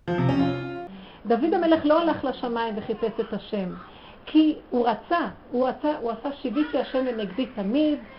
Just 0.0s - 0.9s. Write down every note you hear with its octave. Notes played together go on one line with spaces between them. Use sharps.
F3
C3
C#4
F4